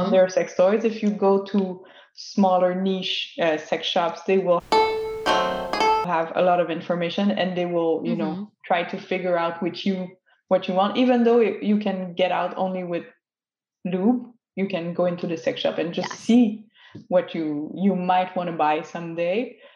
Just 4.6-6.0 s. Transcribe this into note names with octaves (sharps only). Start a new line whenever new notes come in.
A4
D#3 F#3 A3 C4
G#4
A4